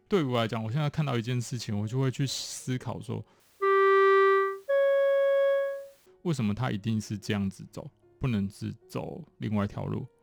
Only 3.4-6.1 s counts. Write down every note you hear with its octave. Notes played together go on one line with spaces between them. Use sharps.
G4
C#5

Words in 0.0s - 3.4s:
对我来讲，我现在看到一件事情，我就会去思考说，